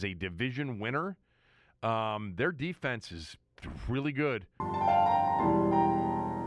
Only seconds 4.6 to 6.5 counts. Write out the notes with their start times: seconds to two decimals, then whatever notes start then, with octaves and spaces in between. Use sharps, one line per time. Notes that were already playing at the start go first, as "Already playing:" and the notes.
Already playing: G1 F2 D3 G3 A5 C6
4.74 A5
4.81 G5
4.88 F5 A5
5.06 G5 A#5
5.27 A#5
5.38 E1 E2 E3 G3 A5 C6
5.71 G5 A#5